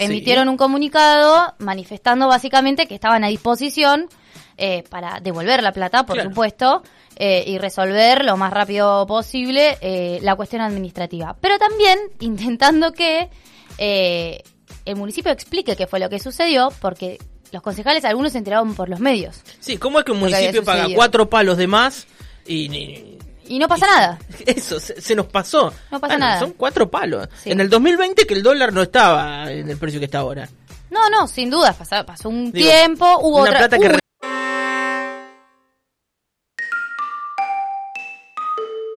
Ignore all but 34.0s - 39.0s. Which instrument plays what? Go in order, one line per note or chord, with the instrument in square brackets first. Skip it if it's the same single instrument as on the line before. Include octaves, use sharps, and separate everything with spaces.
[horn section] C4 G4 A4 C#5
[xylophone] A#6
F6
D6
G5
E7
D#6
A4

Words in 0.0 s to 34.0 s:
emitieron un comunicado manifestando básicamente que estaban a disposición eh, para devolver la plata, por Claro. supuesto, eh, y resolver lo más rápido posible eh, la cuestión administrativa. Pero también intentando que eh, el municipio explique qué fue lo que sucedió, porque los concejales algunos se enteraron por los medios. Sí, ¿cómo es que un que municipio paga cuatro palos de más y... ni- Y no pasa nada. Eso, se, se nos pasó. No pasa nada. Son cuatro palos. Sí. En el 2020 que el dólar no estaba en el precio que está ahora. No, no, sin duda, pasó, pasó un Digo, tiempo, hubo, otra- plata que hubo un